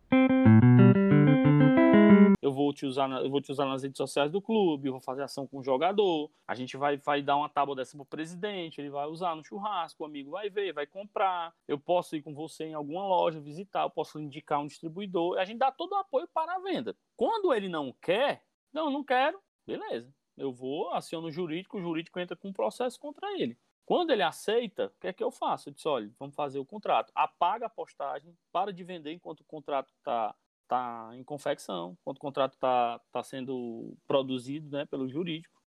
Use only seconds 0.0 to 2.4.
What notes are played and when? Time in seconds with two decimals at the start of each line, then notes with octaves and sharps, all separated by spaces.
0.12 C4
0.29 C4
0.46 A2
0.62 B2
0.79 G3
0.95 G3
1.11 D3
1.27 C4
1.45 D3
1.60 C4
1.77 E4
1.93 G#3
2.10 G3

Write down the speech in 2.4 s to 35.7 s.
Eu vou te usar, na, eu vou te usar nas redes sociais do clube, eu vou fazer ação com o jogador. A gente vai, vai dar uma tábua dessa pro presidente, ele vai usar no churrasco, o amigo vai ver, vai comprar. Eu posso ir com você em alguma loja visitar, eu posso indicar um distribuidor. A gente dá todo o apoio para a venda. Quando ele não quer, não, não quero, beleza. Eu vou, aciono o jurídico, o jurídico entra com um processo contra ele. Quando ele aceita, o que é que eu faço? Eu disse, olha, vamos fazer o contrato. Apaga a postagem, para de vender enquanto o contrato está tá em confecção, enquanto o contrato está tá sendo produzido né, pelo jurídico.